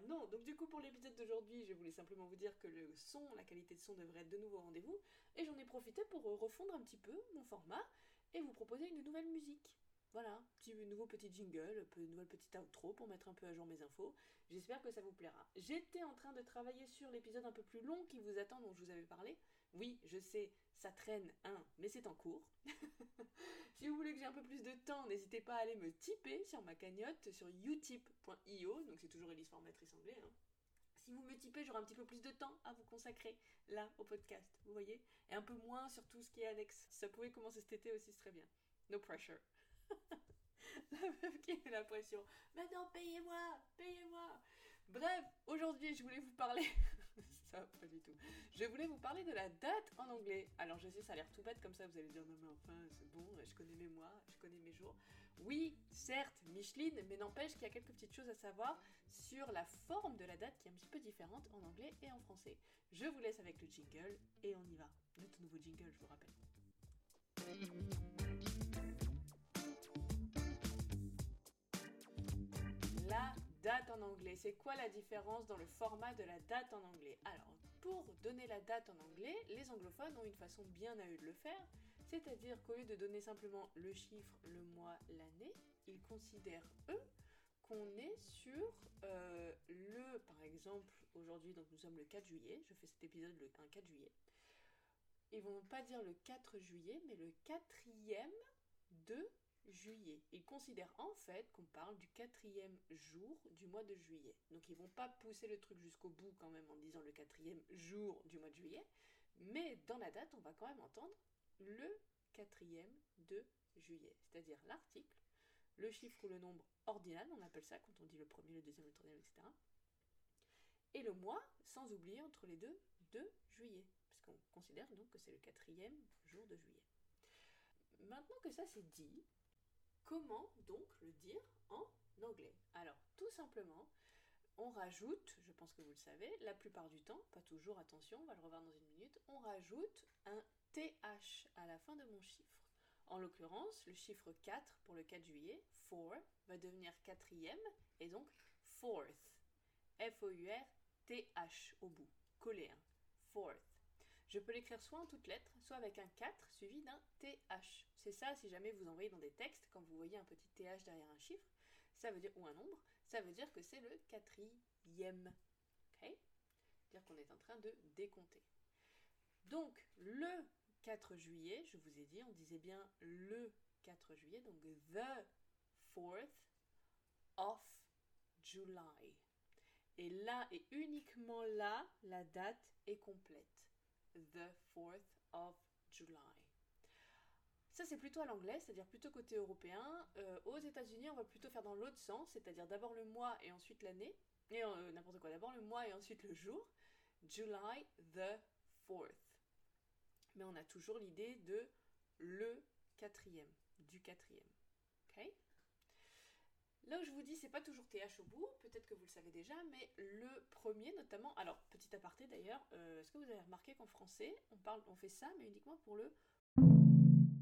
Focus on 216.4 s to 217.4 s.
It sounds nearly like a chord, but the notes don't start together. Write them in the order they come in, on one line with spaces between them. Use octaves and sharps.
C4 E3 C#3 A3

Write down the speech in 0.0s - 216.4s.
Non, donc du coup pour l'épisode d'aujourd'hui, je voulais simplement vous dire que le son, la qualité de son devrait être de nouveau au rendez-vous, et j'en ai profité pour refondre un petit peu mon format et vous proposer une nouvelle musique. Voilà, petit nouveau petit jingle, nouvelle petite outro pour mettre un peu à jour mes infos. J'espère que ça vous plaira. J'étais en train de travailler sur l'épisode un peu plus long qui vous attend dont je vous avais parlé. Oui, je sais, ça traîne, hein, mais c'est en cours. si vous voulez que j'ai un peu plus de temps, n'hésitez pas à aller me typer sur ma cagnotte sur utip.io, donc c'est toujours Elise Formatrice anglais. Hein. Si vous me typez, j'aurai un petit peu plus de temps à vous consacrer là au podcast, vous voyez Et un peu moins sur tout ce qui est annexe. ça pouvait commencer cet été aussi, c'est très bien. No pressure. la meuf qui met la pression. Maintenant, payez-moi, payez-moi. Bref, aujourd'hui, je voulais vous parler. ça, pas du tout. Je voulais vous parler de la date en anglais. Alors, je sais, ça a l'air tout bête comme ça. Vous allez dire, non, mais enfin, c'est bon, je connais mes mois, je connais mes jours. Oui, certes, Micheline, mais n'empêche qu'il y a quelques petites choses à savoir sur la forme de la date qui est un petit peu différente en anglais et en français. Je vous laisse avec le jingle et on y va. Tout nouveau jingle, je vous rappelle. Date en anglais. C'est quoi la différence dans le format de la date en anglais? Alors, pour donner la date en anglais, les anglophones ont une façon bien à eux de le faire, c'est-à-dire qu'au lieu de donner simplement le chiffre, le mois, l'année, ils considèrent eux qu'on est sur euh, le, par exemple, aujourd'hui, donc nous sommes le 4 juillet, je fais cet épisode le 4 juillet. Ils vont pas dire le 4 juillet, mais le quatrième de juillet. Ils considèrent en fait qu'on parle du quatrième jour du mois de juillet. Donc ils vont pas pousser le truc jusqu'au bout quand même en disant le quatrième jour du mois de juillet, mais dans la date on va quand même entendre le quatrième de juillet, c'est-à-dire l'article, le chiffre ou le nombre ordinal, on appelle ça quand on dit le premier, le deuxième, le troisième, etc. Et le mois, sans oublier entre les deux, de juillet, parce qu'on considère donc que c'est le quatrième jour de juillet. Maintenant que ça c'est dit, Comment donc le dire en anglais Alors, tout simplement, on rajoute, je pense que vous le savez, la plupart du temps, pas toujours, attention, on va le revoir dans une minute, on rajoute un TH à la fin de mon chiffre. En l'occurrence, le chiffre 4 pour le 4 juillet, 4, va devenir quatrième et donc fourth. F-O-U-R-T-H au bout, collé un. Fourth. Je peux l'écrire soit en toutes lettres, soit avec un 4 suivi d'un TH. C'est ça si jamais vous envoyez dans des textes, quand vous voyez un petit TH derrière un chiffre, ça veut dire, ou un nombre, ça veut dire que c'est le quatrième. Ok? Dire qu'on est en train de décompter. Donc, le 4 juillet, je vous ai dit, on disait bien le 4 juillet, donc the 4th of July. Et là, et uniquement là, la date est complète the 4th of July. Ça, c'est plutôt à l'anglais, c'est-à-dire plutôt côté européen. Euh, aux États-Unis, on va plutôt faire dans l'autre sens, c'est-à-dire d'abord le mois et ensuite l'année. Et euh, n'importe quoi, d'abord le mois et ensuite le jour. July the 4th. Mais on a toujours l'idée de le quatrième, du quatrième. Là où je vous dis, c'est pas toujours TH au bout, peut-être que vous le savez déjà, mais le premier notamment. Alors, petit aparté d'ailleurs, euh, est-ce que vous avez remarqué qu'en français, on, parle, on fait ça, mais uniquement pour le